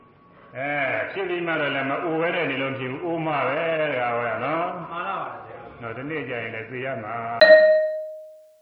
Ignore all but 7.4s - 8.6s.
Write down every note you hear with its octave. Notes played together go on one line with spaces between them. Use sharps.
D#5